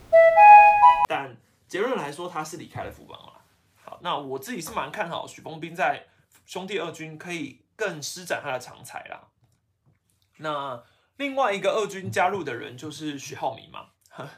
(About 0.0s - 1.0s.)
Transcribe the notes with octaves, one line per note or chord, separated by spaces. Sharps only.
E5
G#5
B5